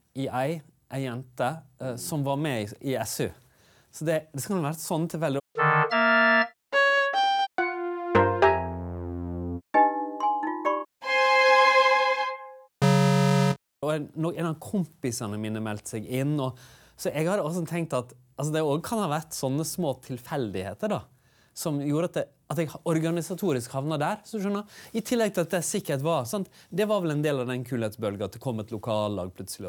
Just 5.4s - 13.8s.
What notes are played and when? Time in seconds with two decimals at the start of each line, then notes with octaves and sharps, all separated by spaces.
5.57 D3 D#3 A4
5.91 A#3 E5 F6 A6
6.73 C#5
7.14 G5
7.58 F4 F#5
8.15 G2 A#4 C5
8.42 F2 G4 E5 G#5 A#5
9.74 D4 D#4 G4 B4 D#5 G#5
10.20 G#5 C6
10.43 D#4 F4
10.65 G4 D5 B5 C#6
11.05 C5 G#5 C6
12.82 C#3 F#3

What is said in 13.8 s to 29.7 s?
Og en av kompisene mine meldte seg inn. Og, så jeg hadde også tenkt at altså, det kan ha vært sånne små tilfeldigheter. da som gjorde at, det, at jeg organisatorisk havna der. så skjønner I tillegg til at det sikkert var sant? Det var vel en del av den kulhetsbølga at det kom et lokallag plutselig.